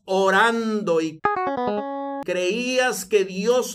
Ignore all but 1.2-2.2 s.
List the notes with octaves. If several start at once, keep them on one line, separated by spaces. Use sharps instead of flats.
G#4
F#4
C#4
B3
G#3
C#4